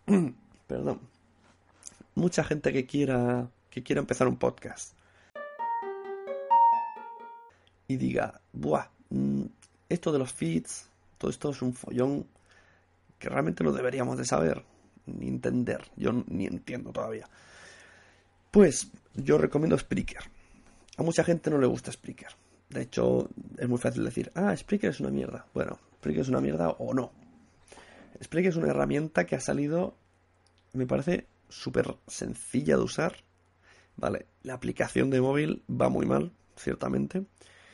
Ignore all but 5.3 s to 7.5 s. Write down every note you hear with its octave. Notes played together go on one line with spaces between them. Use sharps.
D5
A#4
G4
G4
C#5
A#5
A5
A#4
A#4